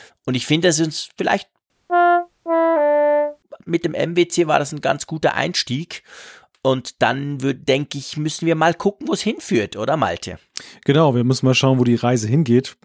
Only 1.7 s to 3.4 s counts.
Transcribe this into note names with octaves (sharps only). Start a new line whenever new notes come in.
F4
E4
D4